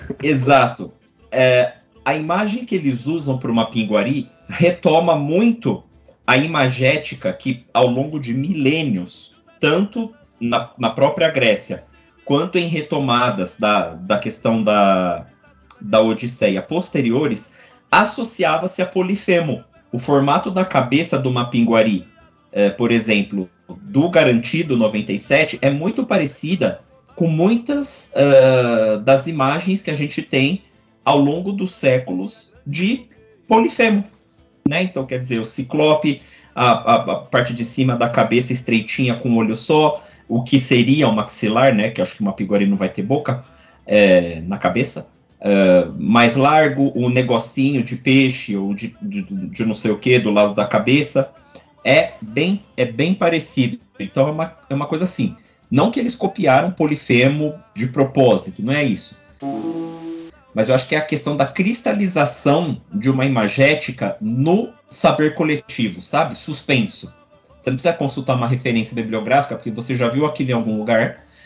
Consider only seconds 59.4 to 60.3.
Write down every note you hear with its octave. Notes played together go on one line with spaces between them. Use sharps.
C#3
A2
E3
E3